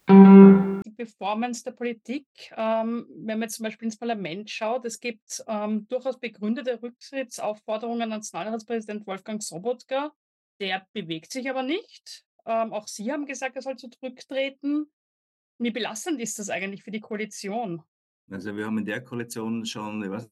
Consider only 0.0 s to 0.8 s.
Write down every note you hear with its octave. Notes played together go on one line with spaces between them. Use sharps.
G3
G3
F2